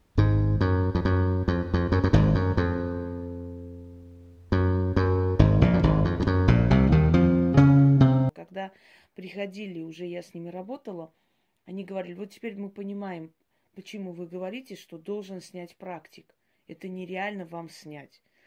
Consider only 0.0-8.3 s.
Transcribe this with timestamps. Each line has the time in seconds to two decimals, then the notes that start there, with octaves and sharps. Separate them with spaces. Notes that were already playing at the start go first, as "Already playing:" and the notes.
0.18 G#1 G#2
0.61 F#2
0.95 F2
1.05 F#2
1.48 F2
1.74 F2
1.92 F#2
2.04 F#2
2.13 G#1 G#2
2.35 F#2
2.57 F2
4.52 F#2
4.96 F#2
5.39 G#1 G#2
5.61 A#1 A#2
5.74 F#2
5.83 G#1 G#2
6.05 F2
6.20 F2
6.27 F#2
6.48 A#1 A#2
6.70 C2 C3
6.92 D#2 D#3
7.14 F2 F3
7.57 C#3 C#4
8.00 C3 C4